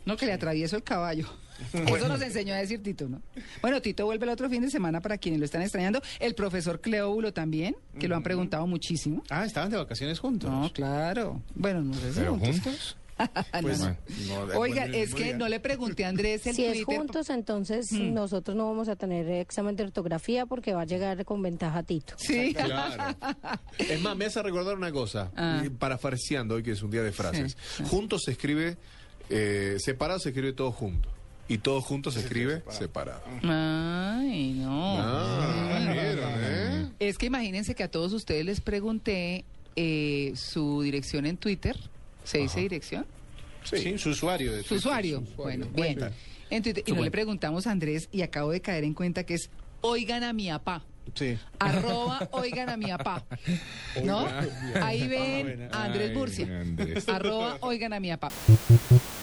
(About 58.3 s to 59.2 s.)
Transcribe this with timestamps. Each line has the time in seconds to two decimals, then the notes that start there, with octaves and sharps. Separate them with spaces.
58.48 A2
58.69 A#2
58.91 B2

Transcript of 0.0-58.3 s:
No, que le atravieso el caballo. Eso nos enseñó a decir Tito, ¿no? Bueno, Tito vuelve el otro fin de semana para quienes lo están extrañando. El profesor Cleóbulo también, que lo han preguntado muchísimo. Ah, estaban de vacaciones juntos. No, claro. Bueno, no sé si ¿Pero juntos. juntos? No, Pues, no. no, de Oiga, es que bien. no le pregunté a Andrés el Si es juntos, entonces nosotros no vamos a tener examen de ortografía porque va a llegar con ventaja Tito. Sí. Claro. Es más, me hace recordar una cosa, Ah. parafraseando hoy que es un día de frases. Juntos se escribe, eh, separado se escribe todo junto. Y todo junto se escribe separado. Ay, no. Ah, Mm. ¿vieron, eh? Es que imagínense que a todos ustedes les pregunté eh, su dirección en Twitter. ¿Se dice dirección? Sí, su usuario. De Su usuario. su Bueno, Cuenta. bien. En Twitter, y no le preguntamos a Andrés y acabo de caer en cuenta que es oigan a mi apá. Sí. Arroba oigan a mi apá. ¿No? Ahí ven a Andrés Murcia. Arroba oigan a mi apá.